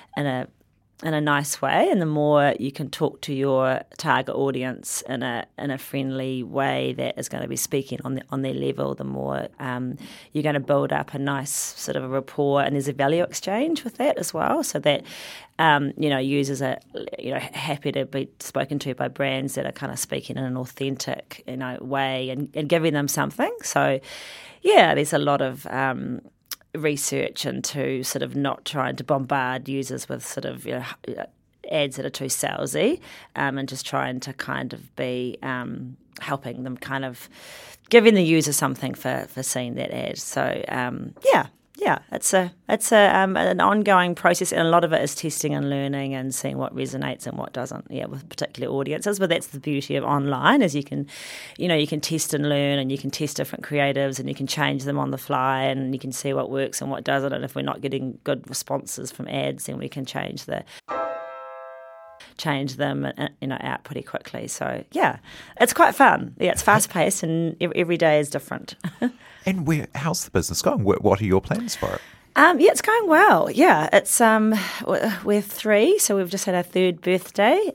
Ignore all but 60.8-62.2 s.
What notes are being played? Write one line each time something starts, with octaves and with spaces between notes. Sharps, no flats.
C5 E5 G#5 A#5 D6 E6